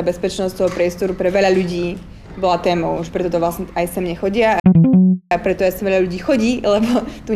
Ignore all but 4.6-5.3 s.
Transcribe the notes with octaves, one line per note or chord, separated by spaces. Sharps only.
F#3
E3
C4
F#3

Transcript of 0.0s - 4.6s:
bezpečnosť toho priestoru pre veľa ľudí bola témou, už preto to vlastne aj sem nechodia